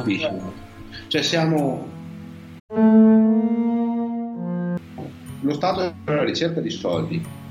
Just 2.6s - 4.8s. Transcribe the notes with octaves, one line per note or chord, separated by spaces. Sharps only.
A3
A#3
F3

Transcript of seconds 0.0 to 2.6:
Capisci? Cioè siamo...